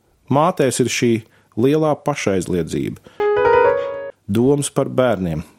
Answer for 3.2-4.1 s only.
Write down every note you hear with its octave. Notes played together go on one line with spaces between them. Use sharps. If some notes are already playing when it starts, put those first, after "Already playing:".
Already playing: G#4
B4
A#4
B4
C#5